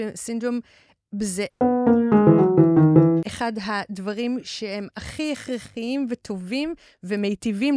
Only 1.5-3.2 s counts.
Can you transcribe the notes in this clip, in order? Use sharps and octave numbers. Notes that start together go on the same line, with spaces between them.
B3
A#3
G#3
E3
F#3
E3
D#3
E3